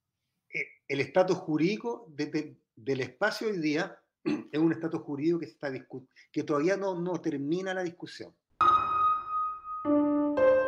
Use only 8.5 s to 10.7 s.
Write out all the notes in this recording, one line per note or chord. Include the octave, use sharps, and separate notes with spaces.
D#6
D4
C5